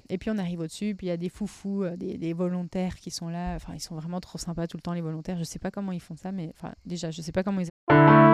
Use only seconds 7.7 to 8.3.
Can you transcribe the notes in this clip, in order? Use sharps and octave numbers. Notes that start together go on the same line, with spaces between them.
D3 E4
A3